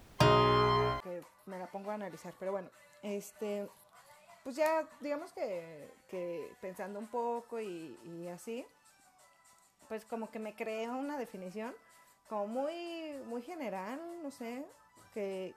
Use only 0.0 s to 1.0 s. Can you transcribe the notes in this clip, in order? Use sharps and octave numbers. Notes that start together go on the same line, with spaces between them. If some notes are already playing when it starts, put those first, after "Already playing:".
B1 D#4 G#4 C6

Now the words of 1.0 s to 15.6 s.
que me la pongo a analizar. Pero bueno, este, pues ya, digamos que, que pensando un poco y, y así, pues como que me creo una definición como muy, muy general, no sé, que,